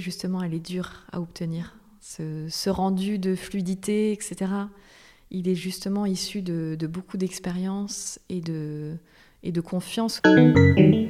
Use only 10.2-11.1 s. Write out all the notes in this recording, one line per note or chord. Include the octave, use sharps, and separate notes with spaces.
F#3 D#4 A4 F#6 G#6
D#3 B3
F#2 C#3 A#4 B6
D#3 F#3 G3
A3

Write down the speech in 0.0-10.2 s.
justement, elle est dure à obtenir ce, rendu de fluidité, etc., il est justement issu de, beaucoup d'expériences et de, confiance